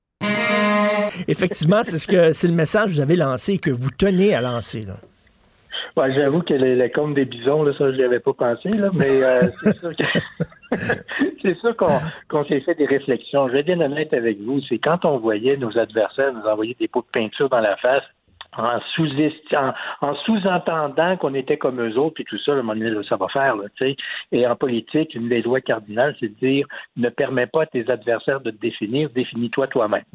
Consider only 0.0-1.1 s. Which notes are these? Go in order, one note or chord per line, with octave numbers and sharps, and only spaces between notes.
G#3
A#3
G#3